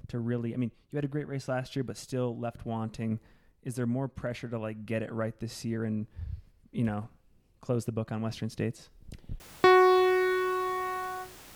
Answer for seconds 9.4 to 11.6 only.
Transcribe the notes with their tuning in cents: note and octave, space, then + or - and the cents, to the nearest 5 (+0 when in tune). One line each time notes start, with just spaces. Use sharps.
F#4 -5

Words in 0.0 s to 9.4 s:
to really, I mean, you had a great race last year, but still left wanting. Is there more pressure to like get it right this year and, you know, close the book on Western States?